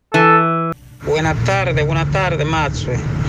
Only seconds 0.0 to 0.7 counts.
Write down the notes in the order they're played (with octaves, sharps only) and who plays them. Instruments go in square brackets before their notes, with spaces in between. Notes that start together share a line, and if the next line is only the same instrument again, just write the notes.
[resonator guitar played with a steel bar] E3 [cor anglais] A4